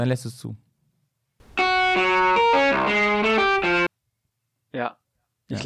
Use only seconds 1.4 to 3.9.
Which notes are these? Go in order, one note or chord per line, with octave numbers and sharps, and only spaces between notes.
F#4
F#3
A#4
C#4
C2
G#3
A3
G4
F3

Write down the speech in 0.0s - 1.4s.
Dann lässt es zu.